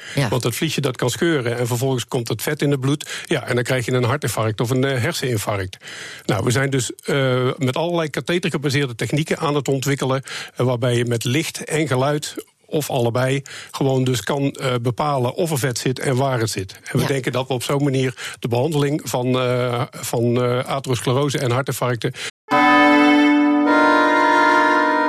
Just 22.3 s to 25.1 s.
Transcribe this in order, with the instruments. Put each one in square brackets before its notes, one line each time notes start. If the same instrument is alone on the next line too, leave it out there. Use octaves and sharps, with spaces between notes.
[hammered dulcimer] D3 B3 [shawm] A4
[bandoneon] D#4 A#4 B4 [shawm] F4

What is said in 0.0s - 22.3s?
Ja. Want dat vliesje dat kan scheuren en vervolgens komt het vet in het bloed. Ja, en dan krijg je een hartinfarct of een uh, herseninfarct. Nou, we zijn dus uh, met allerlei kathetergebaseerde aan het ontwikkelen. waarbij je met licht en geluid of allebei gewoon dus kan uh, bepalen of er vet zit en waar het zit. En we ja. denken dat we op zo'n manier de behandeling van, uh, van uh, atherosclerose en hartinfarcten